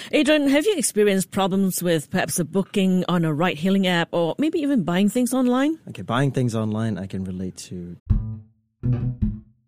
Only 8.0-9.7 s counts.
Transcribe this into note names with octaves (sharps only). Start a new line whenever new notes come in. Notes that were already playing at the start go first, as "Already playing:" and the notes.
A2
B2
A#2
B2
A2